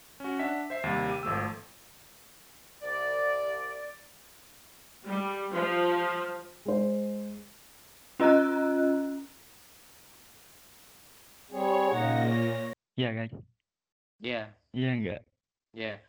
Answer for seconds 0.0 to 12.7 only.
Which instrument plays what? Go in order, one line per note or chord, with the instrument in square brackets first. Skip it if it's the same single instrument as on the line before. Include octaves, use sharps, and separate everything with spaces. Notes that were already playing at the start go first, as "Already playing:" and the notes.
[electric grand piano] C#4 F#4
D4 E5 F#5 B6
C5 E5 C7
D#2 C3 G3
G4 D#7
G#1 F3 A3 E6
[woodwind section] C2 D5
[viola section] G3
F3
[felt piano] G#3 C5
[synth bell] C#4 F4 D#5 A#5 F#6
[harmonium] G3 C4 G#4 [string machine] C#5
[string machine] A#2 A#6 [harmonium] C#3 D#4 F#5
[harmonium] C#5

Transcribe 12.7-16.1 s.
iya kan Iya. iya enggak Iya.